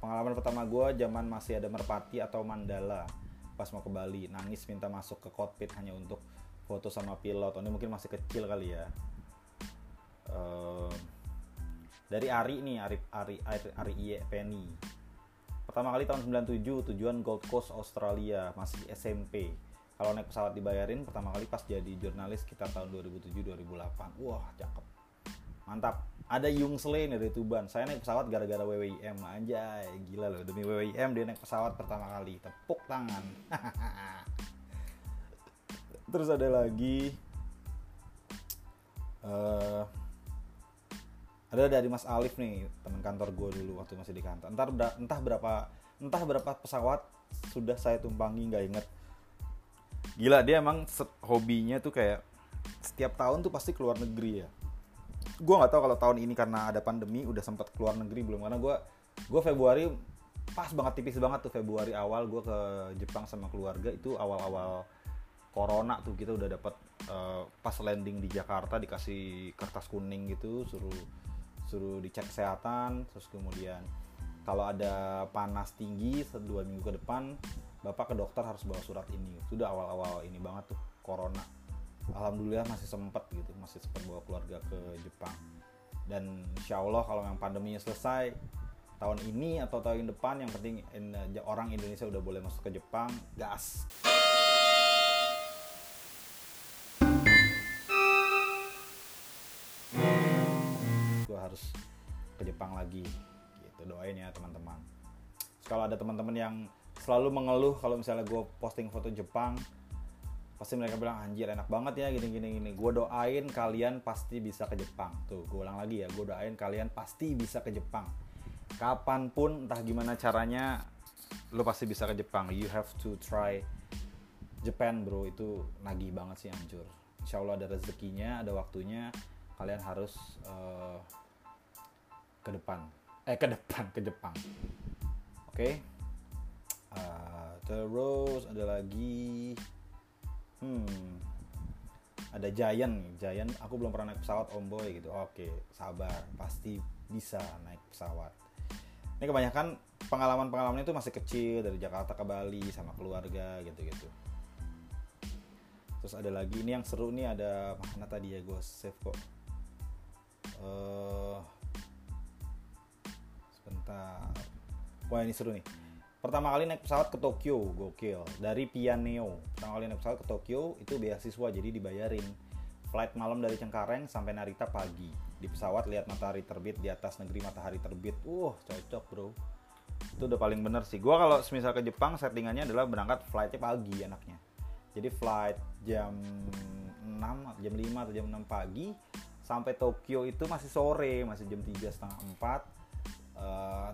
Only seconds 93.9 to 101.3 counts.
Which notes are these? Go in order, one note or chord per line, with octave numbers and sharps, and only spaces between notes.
D#5 F5
C#2 C4 D4
G#1 G#2 A6 C7
G4 D#6 E6
B2 D#3 F3
C3
A#2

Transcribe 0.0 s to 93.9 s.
Pengalaman pertama gue zaman masih ada merpati atau mandala pas mau ke Bali nangis minta masuk ke cockpit hanya untuk foto sama pilot. Ini mungkin masih kecil kali ya. Uh, dari Ari nih Ari Ari Ari, Ari Iye Penny. Pertama kali tahun 97 tujuan Gold Coast Australia. Masih SMP kalau naik pesawat dibayarin pertama kali pas jadi jurnalis sekitar tahun 2007-2008 wah cakep. Mantap. Ada Yung Sle dari Tuban. Saya naik pesawat gara-gara WWIM anjay gila loh. Demi WWIM dia naik pesawat pertama kali. Tepuk tangan terus ada lagi uh, ada dari Mas Alif nih teman kantor gue dulu waktu masih di kantor. Entar entah berapa entah berapa pesawat sudah saya tumpangi nggak inget. Gila dia emang hobinya tuh kayak setiap tahun tuh pasti keluar negeri ya. Gue nggak tahu kalau tahun ini karena ada pandemi udah sempat keluar negeri belum? Karena gue gue Februari pas banget tipis banget tuh Februari awal gue ke Jepang sama keluarga itu awal-awal corona tuh kita udah dapat uh, eh, pas landing di Jakarta dikasih kertas kuning gitu suruh suruh dicek kesehatan terus kemudian kalau ada panas tinggi dua minggu ke depan bapak ke dokter harus bawa surat ini. Sudah awal-awal ini banget tuh corona. Alhamdulillah masih sempet gitu masih sempat bawa keluarga ke Jepang. Dan insya Allah kalau yang pandeminya selesai tahun ini atau tahun depan yang penting orang Indonesia udah boleh masuk ke Jepang gas